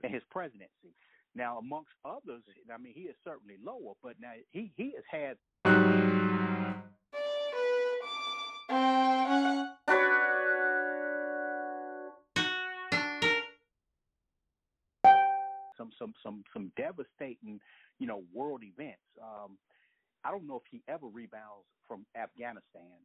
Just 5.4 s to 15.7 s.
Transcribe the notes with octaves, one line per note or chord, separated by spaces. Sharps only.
G#2 F#3 G3 D#4 C#6 F#6
D5
B4
D6
C4 G5
C#4 F#5
D4 F#4 B4 C#5
F#4
D4
A#4
G5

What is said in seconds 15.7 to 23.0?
some some some some devastating, you know, world events. Um, I don't know if he ever rebounds from Afghanistan.